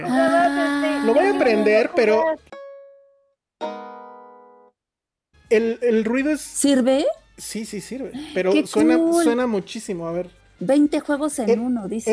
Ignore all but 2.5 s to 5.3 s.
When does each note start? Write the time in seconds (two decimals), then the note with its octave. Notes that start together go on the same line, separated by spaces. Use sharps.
2.52 C#5
3.61 G#3 B3 C#4 D#4 A#4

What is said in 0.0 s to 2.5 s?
Este, lo voy a aprender, pero